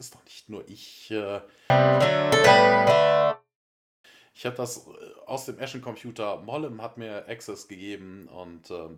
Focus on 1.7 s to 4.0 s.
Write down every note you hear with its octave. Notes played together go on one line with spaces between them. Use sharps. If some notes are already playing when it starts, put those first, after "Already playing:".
Already playing: C3 G3 B3
D3 F#3 A3
A4
A2 G3 B3 B4
D3 A3